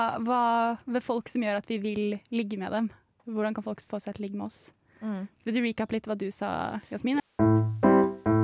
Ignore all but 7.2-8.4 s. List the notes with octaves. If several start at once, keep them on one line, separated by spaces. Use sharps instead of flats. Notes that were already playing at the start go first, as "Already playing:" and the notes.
A2
G3 C4 E4
A2